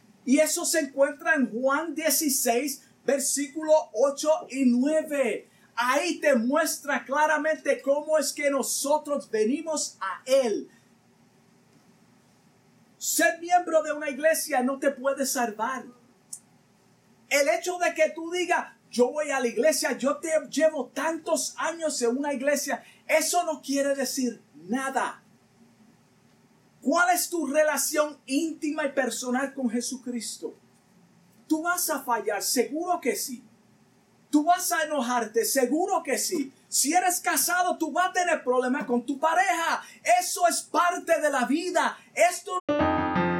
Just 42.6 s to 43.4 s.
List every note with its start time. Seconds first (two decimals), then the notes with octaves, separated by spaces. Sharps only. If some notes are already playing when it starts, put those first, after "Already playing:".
42.69 D4
42.79 F2 D#4
42.98 F2
43.15 F3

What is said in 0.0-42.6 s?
Y eso se encuentra en Juan 16, versículo 8 y 9. Ahí te muestra claramente cómo es que nosotros venimos a Él. Ser miembro de una iglesia no te puede salvar. El hecho de que tú digas, yo voy a la iglesia, yo te llevo tantos años en una iglesia, eso no quiere decir nada. ¿Cuál es tu relación íntima y personal con Jesucristo? ¿Tú vas a fallar? Seguro que sí. ¿Tú vas a enojarte? Seguro que sí. Si eres casado, tú vas a tener problemas con tu pareja. Eso es parte de la vida. Esto